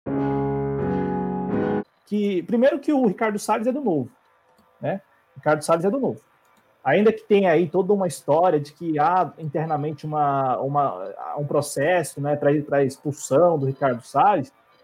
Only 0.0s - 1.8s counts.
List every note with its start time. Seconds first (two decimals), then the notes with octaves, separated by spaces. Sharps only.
0.06 C#2 C#3 G#3 C#4
0.78 F#2 F#3 B3 G#4
1.49 G#2 D#3 G#3 B3 F#4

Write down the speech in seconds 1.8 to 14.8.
que primeiro que o Ricardo Salles é do Novo, né? Ricardo Salles é do Novo. Ainda que tenha aí toda uma história de que há internamente uma, uma, um processo né, para a expulsão do Ricardo Salles,